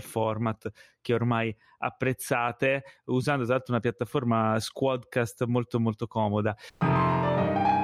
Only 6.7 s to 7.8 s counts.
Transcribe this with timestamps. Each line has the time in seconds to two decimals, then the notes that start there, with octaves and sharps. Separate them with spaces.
6.81 F2 C3 D#3 D#6
6.96 C6
7.09 A#5
7.23 D5
7.37 G2 D#5
7.41 D#3
7.56 G5
7.65 G#5